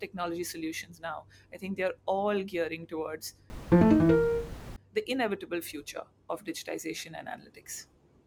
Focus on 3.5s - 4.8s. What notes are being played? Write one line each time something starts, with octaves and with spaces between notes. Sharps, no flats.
F3
A3
D#4
E3
A#4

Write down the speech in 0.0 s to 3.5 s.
technology solutions now i think they're all gearing towards